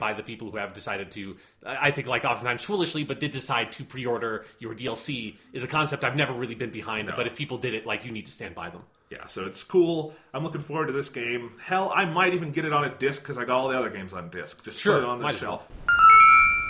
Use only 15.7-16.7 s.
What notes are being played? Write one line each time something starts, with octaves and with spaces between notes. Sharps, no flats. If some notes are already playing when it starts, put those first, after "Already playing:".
F6
E6
C#7
D7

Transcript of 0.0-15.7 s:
by the people who have decided to. I think like oftentimes foolishly, but did decide to pre-order your DLC is a concept I've never really been behind. But if people did it, like you need to stand by them. Yeah, so it's cool. I'm looking forward to this game. Hell, I might even get it on a disc because I got all the other games on disc. Just Sure, put it on the shelf.